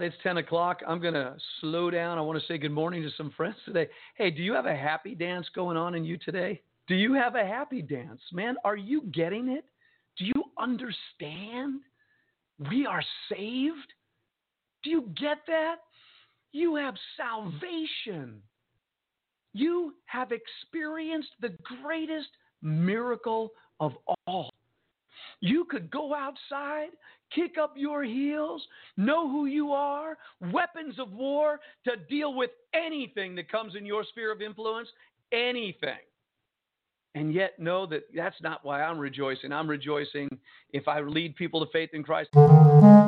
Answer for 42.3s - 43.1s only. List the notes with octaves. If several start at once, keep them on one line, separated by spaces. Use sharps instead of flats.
D3
D#3
D3
G#3